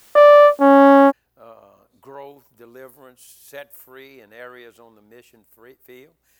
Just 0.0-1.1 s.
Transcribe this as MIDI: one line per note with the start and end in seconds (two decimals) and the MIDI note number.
0.16 0.49 74
0.61 1.09 61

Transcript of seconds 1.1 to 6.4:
uh, growth, deliverance, set free in areas on the mission free field.